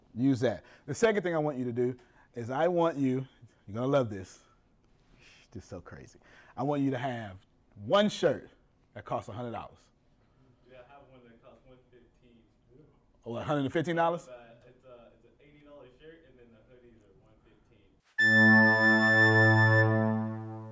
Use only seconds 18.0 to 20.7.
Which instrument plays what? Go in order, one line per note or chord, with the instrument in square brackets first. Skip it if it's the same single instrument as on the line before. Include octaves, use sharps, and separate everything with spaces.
[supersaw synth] A2 [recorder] A6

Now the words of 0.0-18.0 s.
Use that. The second thing I want you to do is I want you, you're gonna love this. This is so crazy. I want you to have one shirt that costs $100. Yeah, I have one that costs one fifteen. Or $115? But it's a it's an eighty dollar shirt, and then the hoodies are one fifteen.